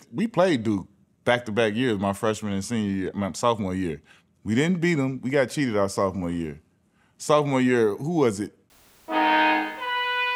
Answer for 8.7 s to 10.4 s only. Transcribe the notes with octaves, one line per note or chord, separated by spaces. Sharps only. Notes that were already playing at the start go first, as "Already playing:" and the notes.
F2 D#3 G#3 B3 D#4
B4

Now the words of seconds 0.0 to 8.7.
We played Duke back to back years, my freshman and senior year, my sophomore year. We didn't beat them. We got cheated our sophomore year. Sophomore year, who was it?